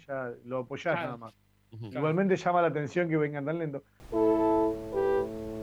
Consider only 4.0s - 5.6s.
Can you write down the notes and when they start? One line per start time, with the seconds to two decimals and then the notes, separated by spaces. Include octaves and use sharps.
4.11 A2 A3 E4 A4
4.93 G4 B4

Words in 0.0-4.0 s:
Ya lo apoyás Claro. nada más. Igualmente llama la atención que vengan tan lento.